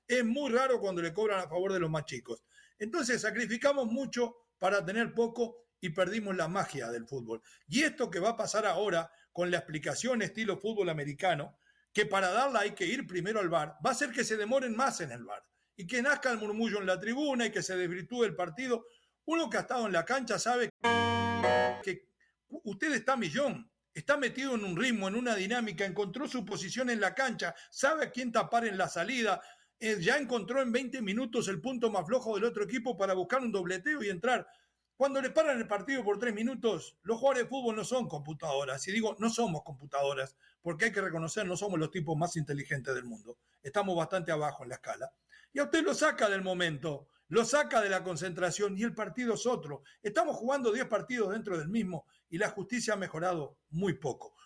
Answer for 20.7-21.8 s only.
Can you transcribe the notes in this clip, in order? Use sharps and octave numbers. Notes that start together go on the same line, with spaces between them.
G2 A#3
B2 F#3